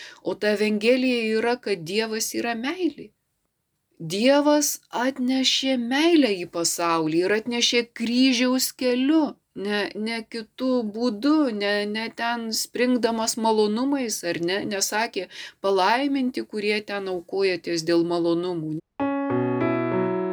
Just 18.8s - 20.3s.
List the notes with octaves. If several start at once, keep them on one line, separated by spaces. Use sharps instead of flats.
C#4
B2
E4
F#3